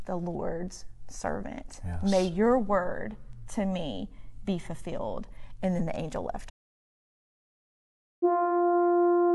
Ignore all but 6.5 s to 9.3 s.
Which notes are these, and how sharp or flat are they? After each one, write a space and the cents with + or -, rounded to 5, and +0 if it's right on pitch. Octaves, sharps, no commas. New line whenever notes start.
F4 +0